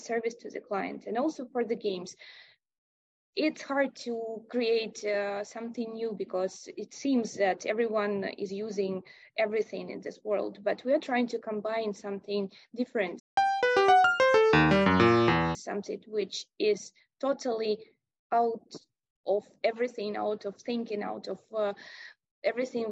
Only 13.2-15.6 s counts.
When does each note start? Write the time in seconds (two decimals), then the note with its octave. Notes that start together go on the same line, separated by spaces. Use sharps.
13.37 G5
13.63 B4
13.77 G4
13.88 F#5
14.04 F6
14.20 C5
14.34 A4
14.53 D#2
14.71 G3
14.86 F#2
15.00 A#2
15.28 E2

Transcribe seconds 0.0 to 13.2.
service to the client and also for the games. It's hard to create uh, something new because it seems that everyone is using everything in this world, but we are trying to combine something different,